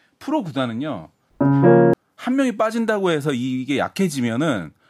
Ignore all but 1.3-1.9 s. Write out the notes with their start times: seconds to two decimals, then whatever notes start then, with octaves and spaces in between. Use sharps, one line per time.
1.41 C#3
1.62 F3 A#3 C#4